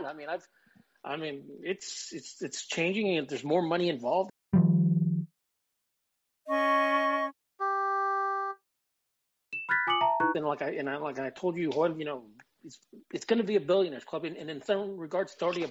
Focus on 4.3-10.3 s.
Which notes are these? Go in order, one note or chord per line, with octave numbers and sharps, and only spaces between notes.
D#3 F3 G3
C#4 D#5 C#6
G4
E7
B5 F6 F#6 G#6 A6 B6
F4 G#5 D6 D#6 C#7 F#7
E5 A5 A#5
D#4 E4 B4 A#5 C#6 F#6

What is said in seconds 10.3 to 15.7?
And like I and I, like I told you, you know, it's it's going to be a billionaires club, and, and in some regards, it's already a